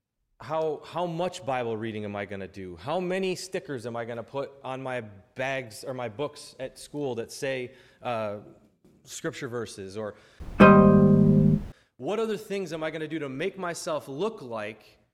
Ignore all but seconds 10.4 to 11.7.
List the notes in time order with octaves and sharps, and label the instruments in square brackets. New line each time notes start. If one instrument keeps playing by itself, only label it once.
[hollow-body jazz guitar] D#2 G#2 G3 C5 D#5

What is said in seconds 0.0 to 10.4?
how, how much Bible reading am I going to do? How many stickers am I going to put on my bags or my books at school that say uh, scripture verses? Or